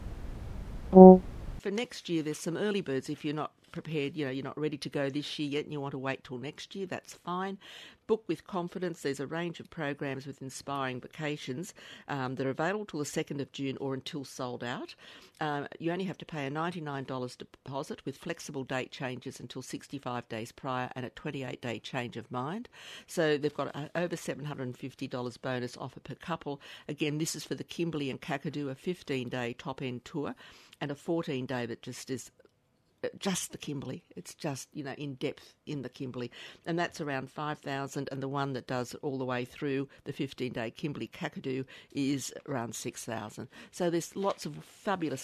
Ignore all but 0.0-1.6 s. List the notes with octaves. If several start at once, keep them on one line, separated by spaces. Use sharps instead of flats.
F#3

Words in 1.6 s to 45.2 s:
for next year, there's some early birds if you're not prepared, you know, you're not ready to go this year yet and you want to wait till next year, that's fine. Book with confidence. There's a range of programs with inspiring vacations um, that are available till the 2nd of June or until sold out. Um, you only have to pay a $99 deposit with flexible date changes until 65 days prior and a 28 day change of mind. So they've got a, over $750 bonus offer per couple. Again, this is for the Kimberley and Kakadu, a 15 day top end tour and a 14 day that just is just the Kimberley. It's just, you know, in depth in the Kimberley. And that's around 5,000. And the one that does all the way through the 15 day Kimberley Kakadu is around 6,000. So there's lots of fabulous